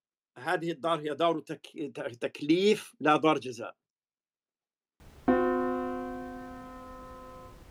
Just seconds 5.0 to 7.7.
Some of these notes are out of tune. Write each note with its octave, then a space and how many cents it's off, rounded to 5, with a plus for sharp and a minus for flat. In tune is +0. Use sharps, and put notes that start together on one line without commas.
C4 -35 F#4 -45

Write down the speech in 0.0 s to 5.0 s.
هذه الدار هي دار تكليف لا دار جزاء.